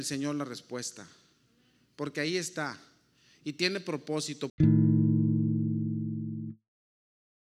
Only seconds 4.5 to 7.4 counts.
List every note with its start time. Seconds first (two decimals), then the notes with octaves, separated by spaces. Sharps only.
4.60 A2 D#3